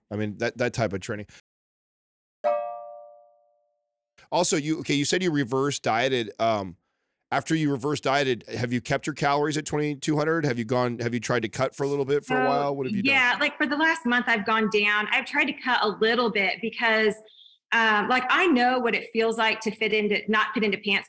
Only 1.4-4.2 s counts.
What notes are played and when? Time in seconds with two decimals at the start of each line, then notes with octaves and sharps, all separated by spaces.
2.44 D5 F5 G5 A#5 D6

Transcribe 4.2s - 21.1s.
Also, you okay? You said you reverse dieted. Um, after you reverse dieted, have you kept your calories at twenty two hundred? Have you gone? Have you tried to cut for a little bit for a while? What have you done? yeah, like for the last month, I've gone down. I've tried to cut a little bit because, um, like, I know what it feels like to fit into not fit into pants